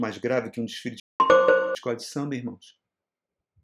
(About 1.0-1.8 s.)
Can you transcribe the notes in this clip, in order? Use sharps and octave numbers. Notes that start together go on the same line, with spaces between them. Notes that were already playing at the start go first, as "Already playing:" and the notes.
C6
C5 D6
C5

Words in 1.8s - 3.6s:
escola de samba, irmãos?